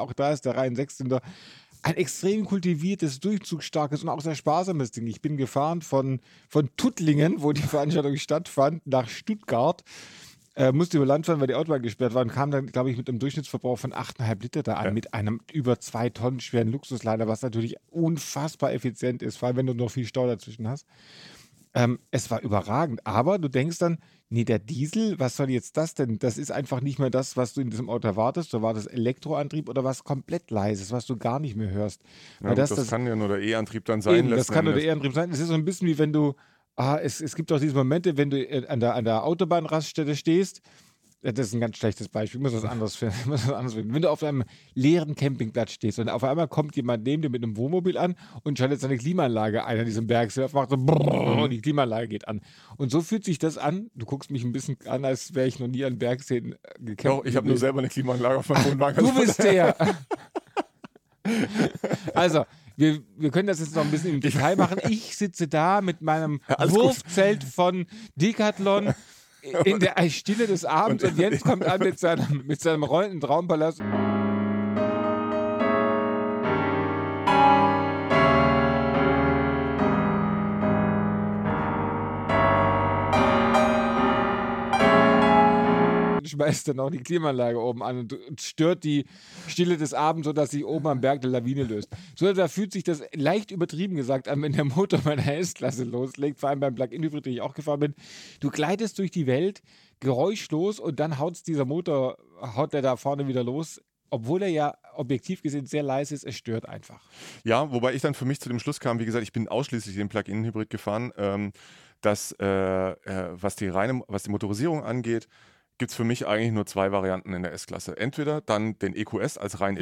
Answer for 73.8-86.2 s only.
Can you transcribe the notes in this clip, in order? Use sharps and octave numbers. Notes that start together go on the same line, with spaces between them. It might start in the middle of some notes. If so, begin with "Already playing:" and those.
Already playing: G#2 G3 C#4 E4
G#2 G3 C#4 E4
A#2 G#3 D#4 D#5
D#5
D#5
A#2 G#3 D#4 C#5 E5
G2 D#3 G3 C#4
G2 D#3 G3 C#4 G#5 B5
D#2 C#3 G3 C#4 C#5 E5
D#2 C#3 G3 C#4
G#1 G#2 E3 G3 D#5
G#1 G#2 E3 G3 D#5
G1 G2 D#3 A#3
G1 G2 D#3 A#3 C#5 E5
B1 A#2 G3 D#5 G5
D#5 G5
B1 A#2 G3
G5
A#1 A#2 G#3 C#4 C#5 E5
E5 G#5
A#1 A#2 G#3 C#4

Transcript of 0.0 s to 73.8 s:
Auch da ist der Reihen Sechszylinder ein extrem kultiviertes, durchzugsstarkes und auch sehr sparsames Ding. Ich bin gefahren von, von Tuttlingen, wo die Veranstaltung stattfand, nach Stuttgart. Äh, musste über Land fahren, weil die Autobahn gesperrt war und kam dann, glaube ich, mit einem Durchschnittsverbrauch von 8,5 Liter da an, Ja. mit einem über zwei Tonnen schweren Luxusliner, was natürlich unfassbar effizient ist, vor allem wenn du noch viel Stau dazwischen hast. Ähm, es war überragend, aber du denkst dann, nee, der Diesel, was soll jetzt das denn? Das ist einfach nicht mehr das, was du in diesem Auto erwartest. Da war das Elektroantrieb oder was komplett leises, was du gar nicht mehr hörst. Ja, das, das, das, kann ja nur der E-Antrieb dann sein. eben, das kann nur der. E-Antrieb sein. Es ist so ein bisschen wie wenn du, ah, es, es gibt auch diese Momente, wenn du äh, an der, an der Autobahnraststätte stehst. Ja, Das ist ein ganz schlechtes Beispiel. Ich muss was anderes finden. Ich muss was anderes finden. Wenn du auf einem leeren Campingplatz stehst und auf einmal kommt jemand neben dir mit einem Wohnmobil an und schaltet seine Klimaanlage ein an diesem Bergsurf, macht so brrrr, und die Klimaanlage geht an. Und so fühlt sich das an. Du guckst mich ein bisschen an, als wäre ich noch nie an Bergseen äh, gecampt. Doch, ich habe nur selber eine Klimaanlage auf meinem Wohnwagen. Du bist der. Also, wir, wir können das jetzt noch ein bisschen im Detail machen. Ich sitze da mit meinem gut. Wurfzelt von Decathlon in der Stille des Abends und, Jens kommt an mit seinem, mit seinem rollenden Traumpalast